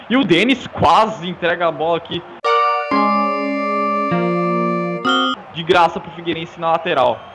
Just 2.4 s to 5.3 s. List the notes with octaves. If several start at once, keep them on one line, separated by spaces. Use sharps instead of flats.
A#4 D5 F#5 D6
G#3 C#4 G#5 C6 C7
F3 A#3
C4 F#4 D#6 F6 G7